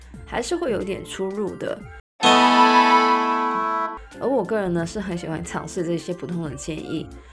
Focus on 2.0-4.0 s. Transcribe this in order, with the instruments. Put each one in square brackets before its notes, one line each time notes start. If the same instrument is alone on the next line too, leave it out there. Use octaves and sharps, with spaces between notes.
[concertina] A3 E4 [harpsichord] B3 D#5 [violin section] A4 G#5 B5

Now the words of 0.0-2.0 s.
还是会有点出入的。